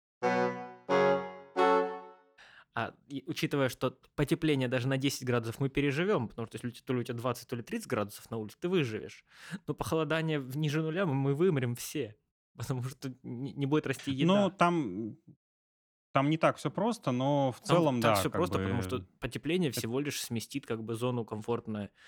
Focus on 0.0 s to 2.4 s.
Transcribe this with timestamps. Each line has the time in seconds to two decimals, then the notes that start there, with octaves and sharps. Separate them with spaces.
0.22 B2 F#3 B3
0.89 F#2 C#3 F#3 C#4 G#4
1.55 F#3 C#4 F#4 A4